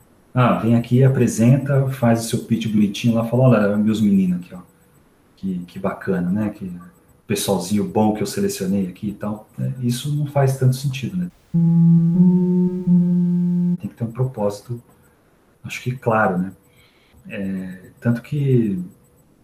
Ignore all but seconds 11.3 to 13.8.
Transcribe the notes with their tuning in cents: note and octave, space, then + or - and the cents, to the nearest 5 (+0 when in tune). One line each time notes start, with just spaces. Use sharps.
E3 +30
F#3 -45
F3 +15